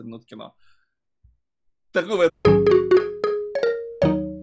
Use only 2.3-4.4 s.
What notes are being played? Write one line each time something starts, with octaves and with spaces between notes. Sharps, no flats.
A#1 G#2 D#3 F#3 C#4 G#4
G#4
F#4
F#4
G#4
G#4
C#5
A#4
D#2 D#3 F#3 D#4 C#5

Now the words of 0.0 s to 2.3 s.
минут кино. Торговые